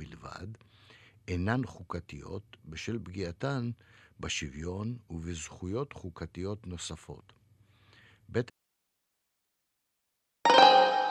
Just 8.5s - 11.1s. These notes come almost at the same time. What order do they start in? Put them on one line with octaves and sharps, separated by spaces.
A#5 B4 C5 G5 G#4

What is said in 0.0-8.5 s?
בלבד, אינן חוקתיות בשל פגיעתן בשוויון ובזכויות חוקתיות נוספות. בית